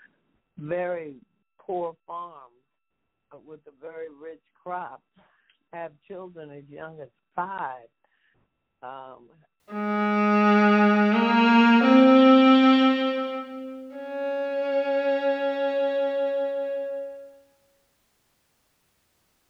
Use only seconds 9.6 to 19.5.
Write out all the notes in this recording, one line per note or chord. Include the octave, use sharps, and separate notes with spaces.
G#3
A#3
C4
C#4